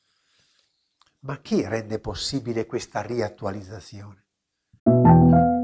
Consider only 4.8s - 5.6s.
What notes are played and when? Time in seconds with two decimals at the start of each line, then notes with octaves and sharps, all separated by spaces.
4.86 B2 E5
5.04 E2 A5
5.09 G5
5.21 B3
5.33 F5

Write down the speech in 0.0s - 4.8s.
Ma chi rende possibile questa riattualizzazione?